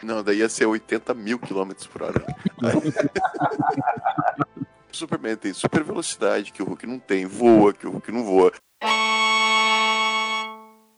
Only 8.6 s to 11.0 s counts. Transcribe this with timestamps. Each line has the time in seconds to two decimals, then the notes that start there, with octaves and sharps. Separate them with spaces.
8.82 A3 C#6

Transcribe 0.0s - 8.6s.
Não, daí ia ser 80 mil km por Superman tem super velocidade, que o Hulk não tem, voa, que o Hulk não voa,